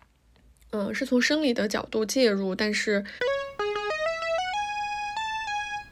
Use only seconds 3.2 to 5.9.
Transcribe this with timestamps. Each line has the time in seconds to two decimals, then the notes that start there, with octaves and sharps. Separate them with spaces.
3.21 B4
3.27 C#5
3.59 G#4
3.75 G#4
3.90 D#5
4.06 E5
4.22 E5
4.38 F#5
4.53 G#5
5.17 A5
5.47 G#5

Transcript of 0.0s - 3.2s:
嗯，是从生理的角度介入，但是